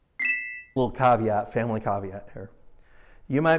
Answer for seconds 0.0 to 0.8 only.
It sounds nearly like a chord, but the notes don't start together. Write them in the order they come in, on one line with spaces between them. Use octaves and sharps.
C7 B6 E7